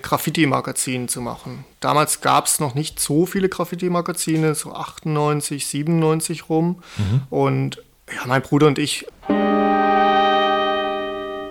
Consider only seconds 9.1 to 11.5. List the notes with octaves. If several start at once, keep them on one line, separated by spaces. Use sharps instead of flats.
G#3 D4 G4 D#5 G5